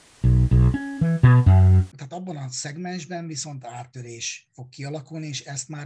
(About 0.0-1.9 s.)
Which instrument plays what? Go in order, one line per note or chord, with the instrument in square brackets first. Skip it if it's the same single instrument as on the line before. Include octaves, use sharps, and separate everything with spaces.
[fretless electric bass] B1
B1
C#4
E3
B2
F#2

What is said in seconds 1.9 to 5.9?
tehát abban a szegmensben viszont ártörés fog kialakulni, és ezt már